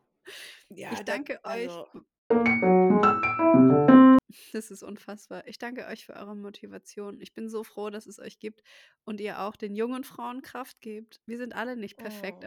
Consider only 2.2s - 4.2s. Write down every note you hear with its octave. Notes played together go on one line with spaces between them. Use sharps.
A#3
C#7
F#3
G#3
E6
D7
E4
C3
D3
C4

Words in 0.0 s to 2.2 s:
Ja, Ich da danke euch also